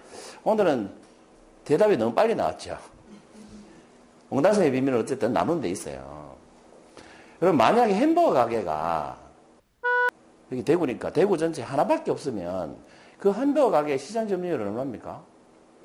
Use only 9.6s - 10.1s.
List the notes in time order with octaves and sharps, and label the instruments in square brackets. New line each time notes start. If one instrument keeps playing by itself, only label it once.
[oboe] B4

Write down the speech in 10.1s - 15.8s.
여기 대구니까 대구 전체 하나밖에 없으면 그 햄버거 가게 시장 점유율은 얼마입니까?